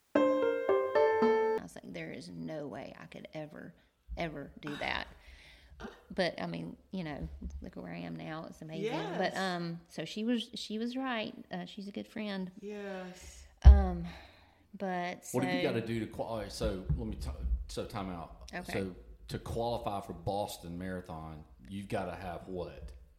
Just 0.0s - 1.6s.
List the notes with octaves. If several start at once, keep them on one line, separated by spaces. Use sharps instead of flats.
D4 C5
A#4
G4 C5
A4 D5
A#3 A4